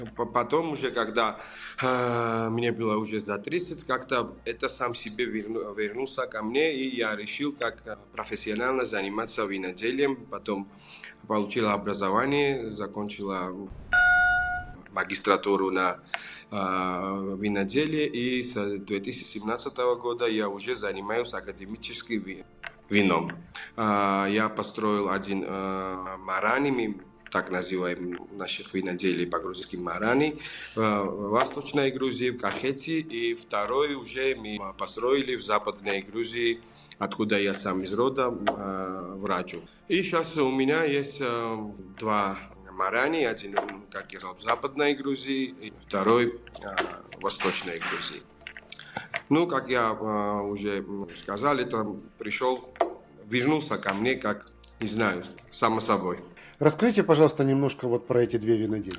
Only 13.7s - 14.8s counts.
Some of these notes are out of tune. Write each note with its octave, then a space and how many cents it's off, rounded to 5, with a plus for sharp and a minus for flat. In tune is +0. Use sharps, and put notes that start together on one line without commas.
F#5 -40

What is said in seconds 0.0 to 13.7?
потом уже, когда э, мне было уже за 30, как-то это сам себе верну, вернулся ко мне, и я решил, как профессионально заниматься виноделием, потом получила образование, закончила